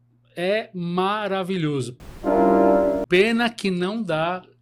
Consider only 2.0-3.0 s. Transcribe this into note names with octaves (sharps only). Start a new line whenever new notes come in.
G3 C#4 D4 E4 F4 A#4